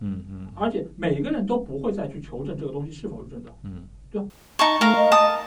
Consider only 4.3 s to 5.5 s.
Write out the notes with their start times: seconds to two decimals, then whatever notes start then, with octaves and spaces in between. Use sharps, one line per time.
4.59 D#4 A5 C#6
4.81 A3 A#4 F5 A#5
4.96 D#5
5.12 A5 D#6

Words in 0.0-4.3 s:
嗯嗯而且每个人都不会再去求证这个东西是否是真的，嗯，对吧？